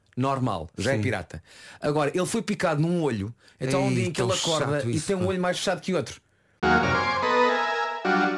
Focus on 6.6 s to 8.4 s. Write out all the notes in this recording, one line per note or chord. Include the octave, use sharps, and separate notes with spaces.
D#2 F#3 G#3 A#3 F#4 F5
F#2 C3 A#4 C#5 D5 F6
C5 G#5 C6 D6
B3 A4 B4 D#5 A#5
A#4 E5 G#5
F#3 G3 D4 F4 F#4